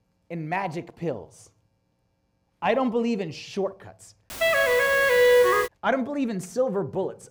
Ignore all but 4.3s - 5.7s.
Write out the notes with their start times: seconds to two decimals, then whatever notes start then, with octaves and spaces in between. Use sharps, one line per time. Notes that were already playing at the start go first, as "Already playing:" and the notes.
4.41 E5
4.54 C#5
4.67 B4
4.79 C#5
5.09 B4
5.44 F#4
5.52 G#4